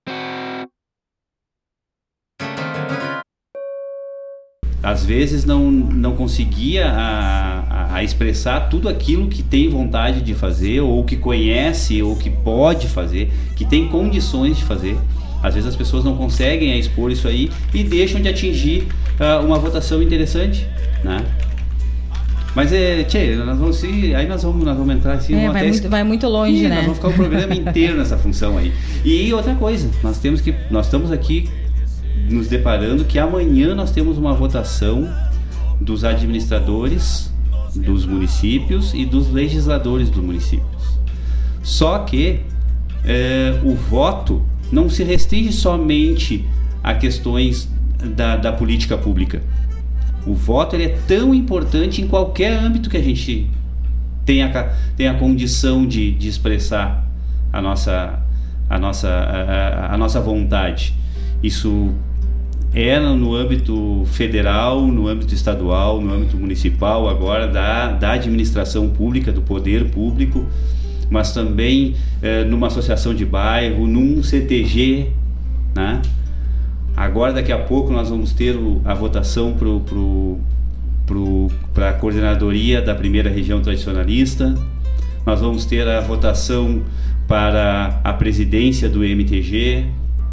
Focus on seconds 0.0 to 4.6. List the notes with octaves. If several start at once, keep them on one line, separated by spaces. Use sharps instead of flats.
C4 F#4
C#3 A3 A#3 D4 G4
D#3 A3 A#3 C4 G4
D3 D#3 F#3
C#3 C#4 D#4 G#4 B4
F4 B4 D5
C#5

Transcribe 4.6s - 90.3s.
às vezes não, não conseguia a, a, expressar tudo aquilo que tem vontade de fazer, ou que conhece, ou que pode fazer, que tem condições de fazer. Às vezes as pessoas não conseguem expor isso aí e deixam de atingir uh, uma votação interessante, né? Mas é, tchê, nós vamos se, aí nós vamos, nós vamos entrar assim, é, vai, muito, vai muito longe, né? Nós vamos ficar o programa inteiro nessa função aí. E outra coisa, nós temos que, nós estamos aqui nos deparando que amanhã nós temos uma votação dos administradores dos municípios e dos legisladores dos municípios. Só que é, o voto não se restringe somente a questões da, da política pública. O voto ele é tão importante em qualquer âmbito que a gente tenha, tenha condição de, de expressar a nossa, a, nossa, a, a nossa vontade. Isso é no âmbito federal, no âmbito estadual, no âmbito municipal, agora da, da administração pública, do poder público, mas também é, numa associação de bairro, num CTG, né? Agora, daqui a pouco, nós vamos ter a votação para pro, pro, a coordenadoria da primeira região tradicionalista. Nós vamos ter a votação para a presidência do MTG.